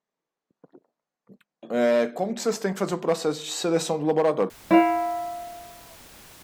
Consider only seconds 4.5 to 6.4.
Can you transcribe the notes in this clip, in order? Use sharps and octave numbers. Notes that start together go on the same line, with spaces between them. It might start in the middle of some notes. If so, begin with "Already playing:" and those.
E4 F5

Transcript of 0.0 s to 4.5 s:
é, como que vocês têm que fazer o processo de seleção do laboratório?